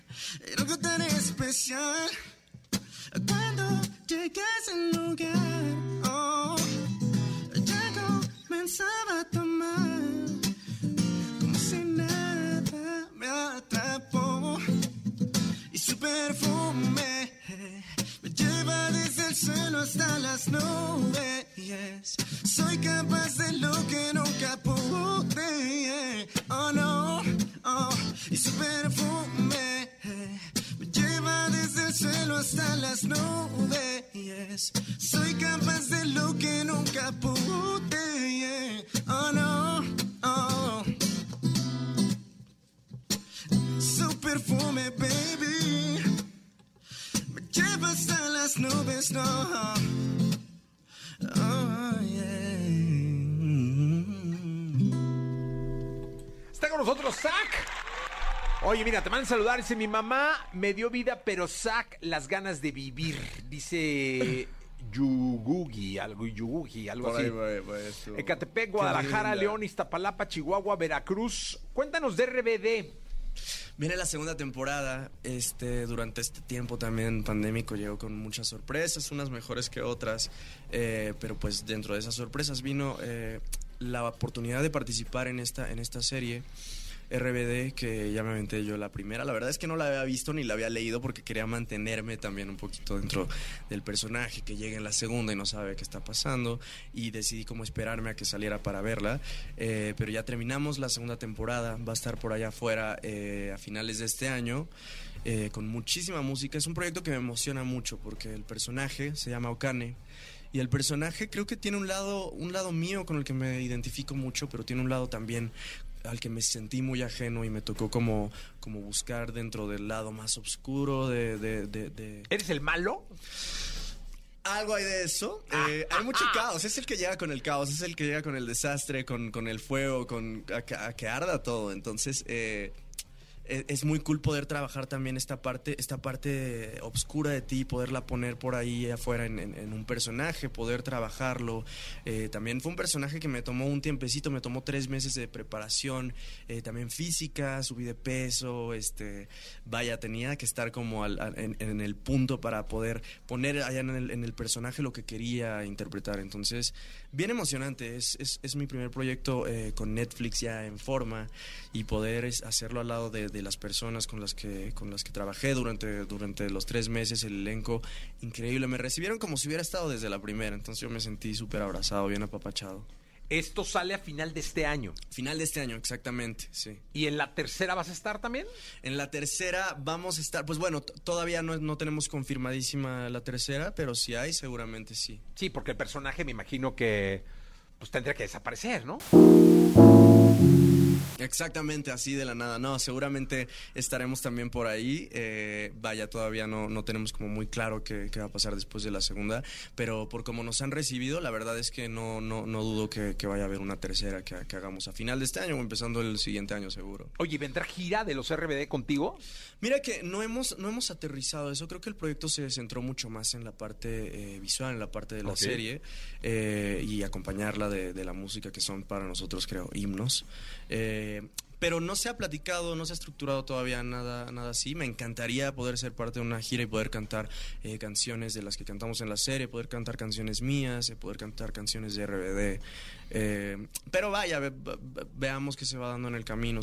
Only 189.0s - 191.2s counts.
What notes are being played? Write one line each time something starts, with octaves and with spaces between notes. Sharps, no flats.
F3 A#3 D#4 G4
A2 F3 A#3 C#4 E4
F#2 C#3 F3